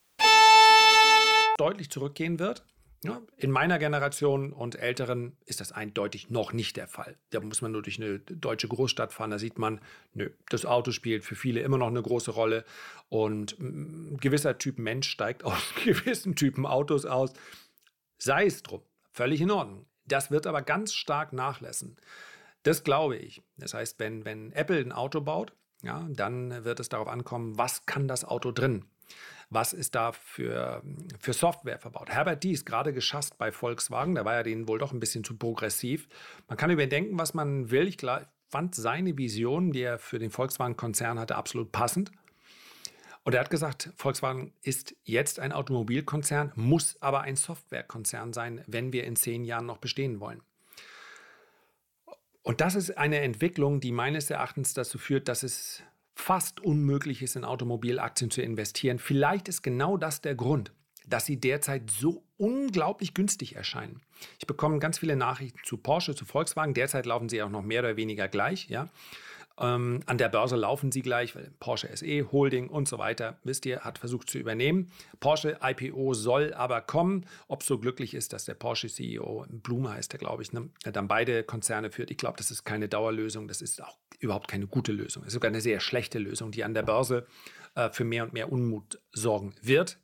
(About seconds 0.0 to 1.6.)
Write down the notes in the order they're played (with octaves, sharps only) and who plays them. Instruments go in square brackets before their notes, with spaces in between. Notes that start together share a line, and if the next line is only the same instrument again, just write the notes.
[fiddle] A4 A5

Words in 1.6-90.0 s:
deutlich zurückgehen wird. In meiner Generation und Älteren ist das eindeutig noch nicht der Fall. Da muss man nur durch eine deutsche Großstadt fahren, da sieht man, nö, das Auto spielt für viele immer noch eine große Rolle und ein gewisser Typ Mensch steigt aus gewissen Typen Autos aus. Sei es drum, völlig in Ordnung. Das wird aber ganz stark nachlassen. Das glaube ich. Das heißt, wenn, wenn Apple ein Auto baut, ja, dann wird es darauf ankommen, was kann das Auto drin? Was ist da für, für Software verbaut? Herbert Dies, gerade geschasst bei Volkswagen, da war ja denen wohl doch ein bisschen zu progressiv. Man kann überdenken, was man will. Ich fand seine Vision, die er für den Volkswagen-Konzern hatte, absolut passend. Und er hat gesagt, Volkswagen ist jetzt ein Automobilkonzern, muss aber ein Softwarekonzern sein, wenn wir in zehn Jahren noch bestehen wollen. Und das ist eine Entwicklung, die meines Erachtens dazu führt, dass es fast unmöglich ist, in Automobilaktien zu investieren. Vielleicht ist genau das der Grund. dass sie derzeit so unglaublich günstig erscheinen. Ich bekomme ganz viele Nachrichten zu Porsche, zu Volkswagen. Derzeit laufen sie auch noch mehr oder weniger gleich, ja. Ähm, an der Börse laufen sie gleich, weil Porsche SE, Holding und so weiter, wisst ihr, hat versucht zu übernehmen. Porsche IPO soll aber kommen. Ob so glücklich ist, dass der Porsche-CEO, Blume heißt der, glaube ich, ne, dann beide Konzerne führt. Ich glaube, das ist keine Dauerlösung. Das ist auch überhaupt keine gute Lösung. Das ist sogar eine sehr schlechte Lösung, die an der Börse äh, für mehr und mehr Unmut sorgen wird.